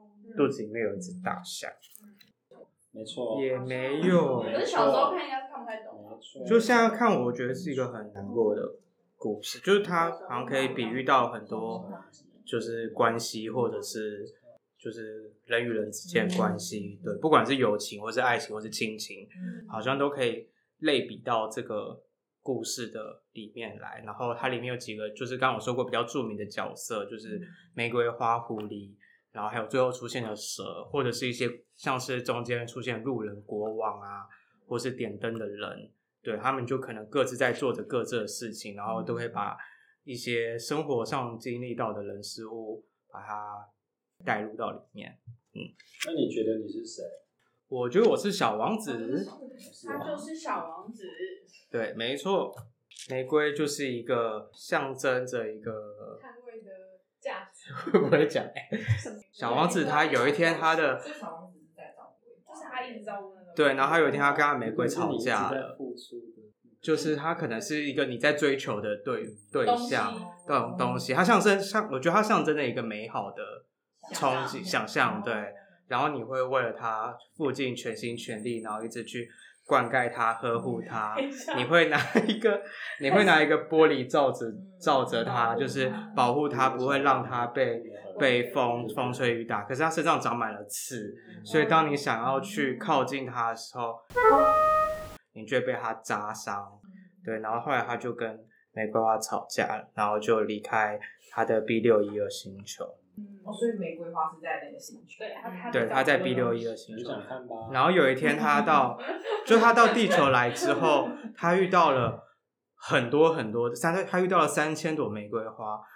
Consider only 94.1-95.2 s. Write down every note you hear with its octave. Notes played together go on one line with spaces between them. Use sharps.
B4
A4
C#4
D#5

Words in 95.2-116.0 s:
你就会被它扎伤。对，然后后来他就跟玫瑰花吵架了，然后就离开 他的 B 六一二星球。嗯，哦，所以玫瑰花是在那个星球，对，他他对他在 B 六一的星球，然后有一天他到，就他到地球来之后，他遇到了很多很多的三，他遇到了三千朵玫瑰花，